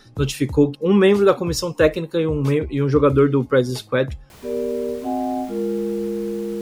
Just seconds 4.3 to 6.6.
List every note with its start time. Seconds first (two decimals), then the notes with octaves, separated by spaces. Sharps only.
4.42 B3 G4 A#4 D5
5.02 C4 F#4 D#5 F#5 G#5
5.48 G#3 F4 A#4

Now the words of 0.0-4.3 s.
notificou que um membro da comissão técnica e um, e um jogador do Press Squad